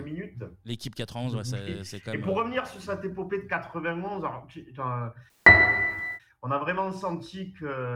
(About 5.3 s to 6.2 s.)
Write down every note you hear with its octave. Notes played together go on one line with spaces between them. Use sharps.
B6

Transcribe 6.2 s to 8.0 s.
on a vraiment senti qu'il